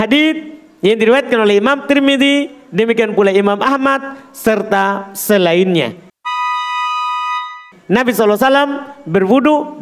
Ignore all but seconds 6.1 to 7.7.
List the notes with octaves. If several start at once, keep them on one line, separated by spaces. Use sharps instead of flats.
B5 D#6